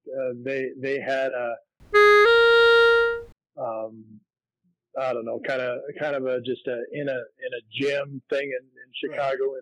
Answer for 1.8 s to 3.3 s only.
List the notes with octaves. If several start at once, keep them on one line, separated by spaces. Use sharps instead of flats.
G#4
A#4